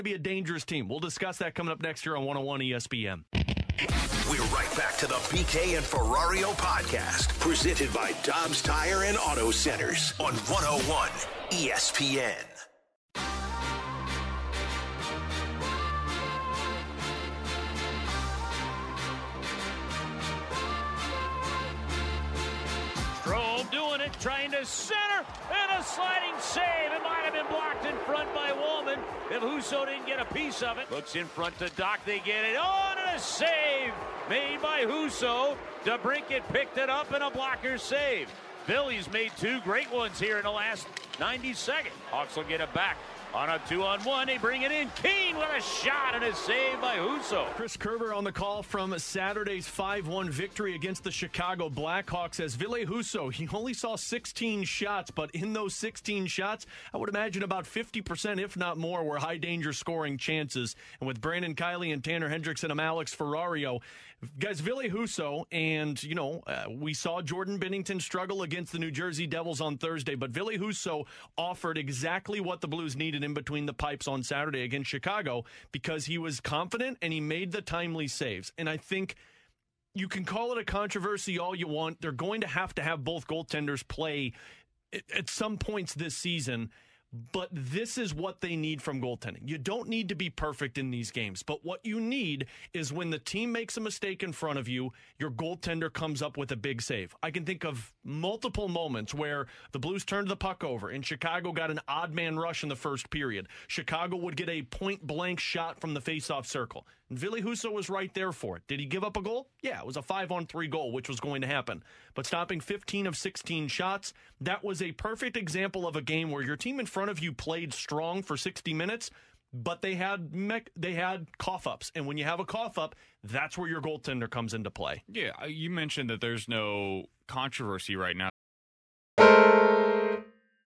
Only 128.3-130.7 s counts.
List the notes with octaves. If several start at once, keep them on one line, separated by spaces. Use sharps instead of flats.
G#3 A3 A4 A#4 C5